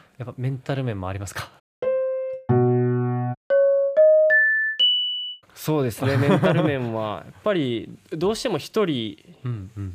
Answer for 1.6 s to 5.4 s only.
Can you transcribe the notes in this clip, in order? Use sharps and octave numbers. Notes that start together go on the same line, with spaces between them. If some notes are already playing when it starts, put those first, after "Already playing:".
C5
B2
C#5
D#5
A6
F#7